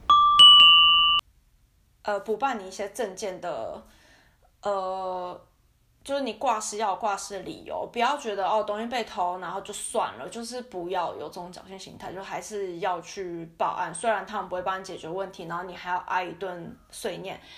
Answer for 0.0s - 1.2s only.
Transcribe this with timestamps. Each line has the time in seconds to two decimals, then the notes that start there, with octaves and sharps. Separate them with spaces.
0.10 D6
0.39 F#7
0.60 F7